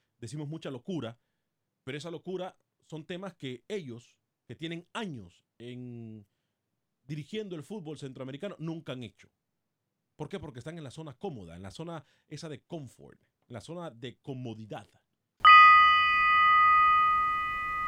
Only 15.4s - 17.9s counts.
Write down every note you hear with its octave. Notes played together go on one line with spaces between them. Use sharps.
D#6 B6 D#7